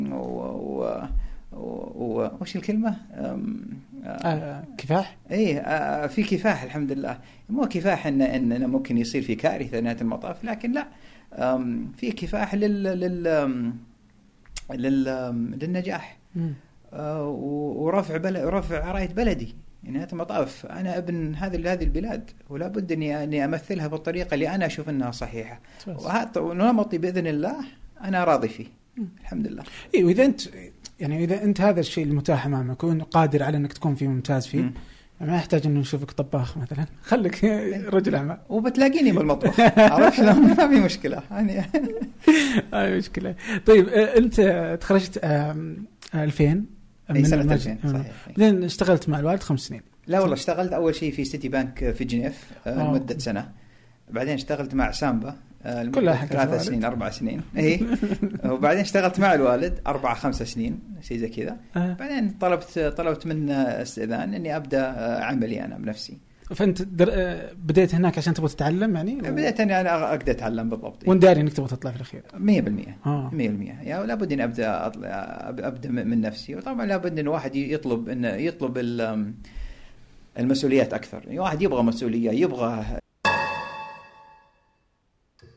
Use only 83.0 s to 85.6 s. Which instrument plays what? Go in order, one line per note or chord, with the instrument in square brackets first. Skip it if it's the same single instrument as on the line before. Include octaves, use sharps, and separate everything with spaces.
[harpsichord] C#5 A#5 [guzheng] A5